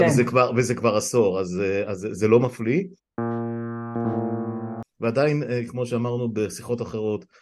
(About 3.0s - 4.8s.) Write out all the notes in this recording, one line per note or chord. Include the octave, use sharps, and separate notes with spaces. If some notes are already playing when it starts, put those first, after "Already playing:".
A#2
A#2
A2
A#2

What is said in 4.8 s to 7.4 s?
ועדיין אה, כמו שאמרנו בשיחות אחרות,